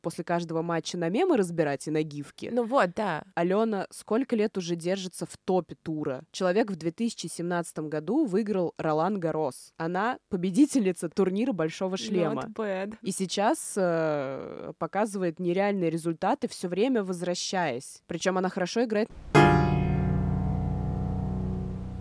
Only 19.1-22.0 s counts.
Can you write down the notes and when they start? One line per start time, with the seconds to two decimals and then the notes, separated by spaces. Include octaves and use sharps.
19.35 B1 F#2 D3 G3 F4 G#4